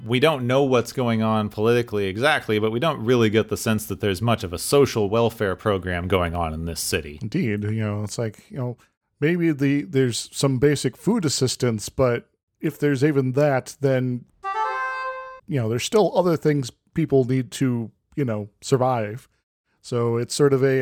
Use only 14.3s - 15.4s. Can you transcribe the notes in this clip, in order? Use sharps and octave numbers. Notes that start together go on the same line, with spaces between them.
G4
A4
C5